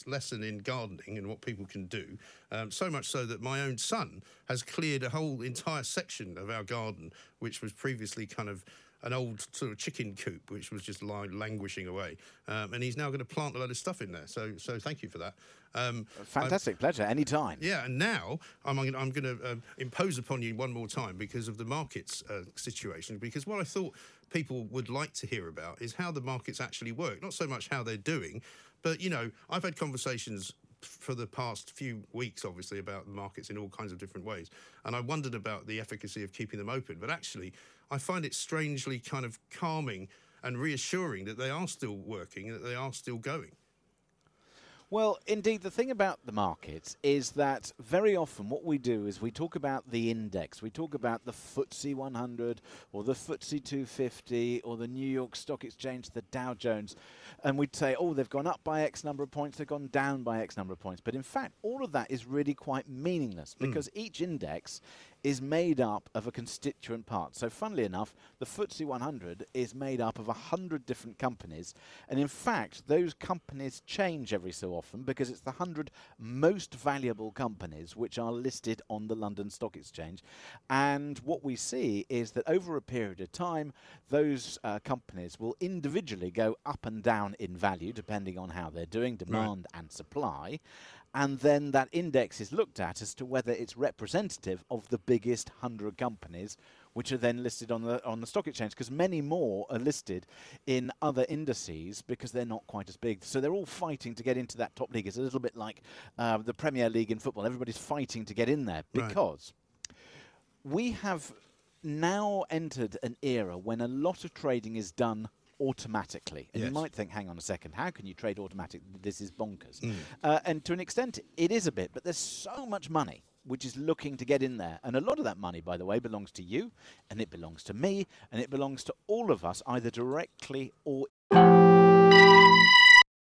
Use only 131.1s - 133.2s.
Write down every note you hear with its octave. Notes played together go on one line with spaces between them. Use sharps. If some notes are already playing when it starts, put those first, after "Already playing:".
A2 F3 G4 F#5
B5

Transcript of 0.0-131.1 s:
lesson in gardening and what people can do. Um, so much so that my own son has cleared a whole entire section of our garden, which was previously kind of an old sort of chicken coop, which was just lying, languishing away. Um, and he's now going to plant a load of stuff in there. So, so thank you for that. Um, Fantastic pleasure, anytime. yeah, and now I'm, I'm going to um, impose upon you one more time because of the markets uh, situation. Because what I thought people would like to hear about is how the markets actually work, not so much how they're doing, but you know, I've had conversations for the past few weeks, obviously, about the markets in all kinds of different ways. And I wondered about the efficacy of keeping them open. But actually, I find it strangely kind of calming and reassuring that they are still working that they are still going. Well, indeed, the thing about the markets is that very often what we do is we talk about the index. We talk about the FTSE 100 or the FTSE 250 or the New York Stock Exchange, the Dow Jones, and we'd say, oh, they've gone up by X number of points, they've gone down by X number of points. But in fact, all of that is really quite meaningless hmm. because each index is made up of a constituent part. So, funnily enough, the FTSE 100 is made up of 100 different companies. And in fact, those companies change every so often because it's the 100 most valuable companies which are listed on the London Stock Exchange. And what we see is that over a period of time, those uh, companies will individually go up and down in value depending on how they're doing, demand and supply. And then that index is looked at as to whether it's representative of the biggest 100 companies which are then listed on the on the stock exchange because many more are listed in other indices because they're not quite as big. So they're all fighting to get into that top league. It's a little bit like uh, the Premier League in football. Everybody's fighting to get in there Right. because we have now entered an era when a lot of trading is done automatically. And Yes. you might think, hang on a second, how can you trade automatic? This is bonkers. Uh, and to an extent, it is a bit, but there's so much money which is looking to get in there. And a lot of that money, by the way, belongs to you, and it belongs to me, and it belongs to all of us, either directly or